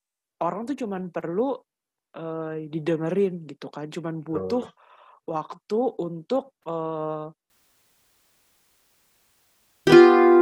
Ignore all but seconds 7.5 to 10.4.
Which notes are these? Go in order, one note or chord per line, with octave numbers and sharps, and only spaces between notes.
B3 F4 G4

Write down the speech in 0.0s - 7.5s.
orang tuh cuman perlu eh, didengerin gitu kan, cuman butuh waktu untuk eh,